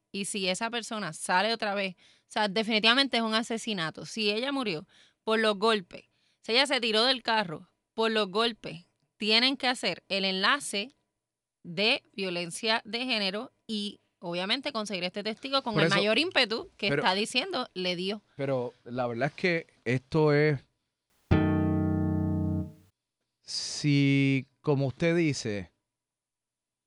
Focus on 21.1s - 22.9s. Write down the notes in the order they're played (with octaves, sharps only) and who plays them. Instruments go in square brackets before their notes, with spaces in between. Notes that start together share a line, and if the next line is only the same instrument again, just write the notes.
[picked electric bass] F#2 D#3 A3